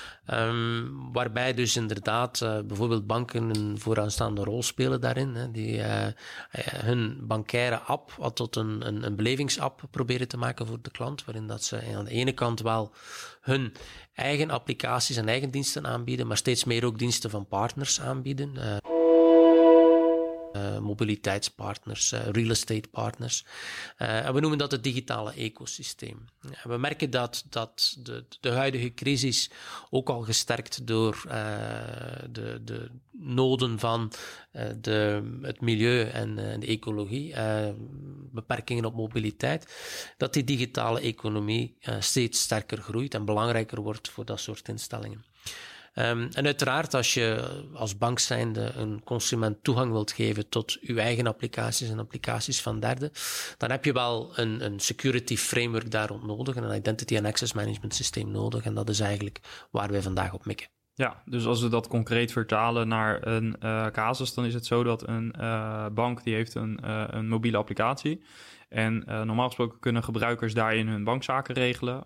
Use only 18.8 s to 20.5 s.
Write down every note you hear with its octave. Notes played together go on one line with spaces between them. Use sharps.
E4 B4